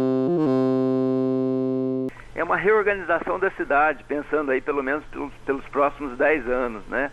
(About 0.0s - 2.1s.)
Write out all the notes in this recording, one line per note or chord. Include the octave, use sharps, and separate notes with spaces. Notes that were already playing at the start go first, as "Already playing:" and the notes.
Already playing: C3
F3
D#3
C3